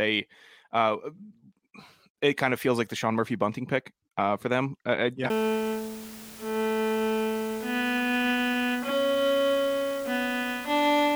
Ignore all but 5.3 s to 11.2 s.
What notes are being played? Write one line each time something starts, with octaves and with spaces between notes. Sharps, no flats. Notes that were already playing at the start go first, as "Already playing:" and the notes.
Already playing: A3
A3
B3
C#4
B3
D4